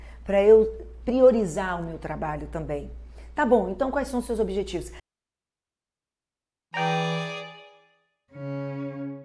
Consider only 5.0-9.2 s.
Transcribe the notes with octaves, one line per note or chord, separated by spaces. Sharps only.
E3 G#4 D5 G5 A#5
C#3 C#4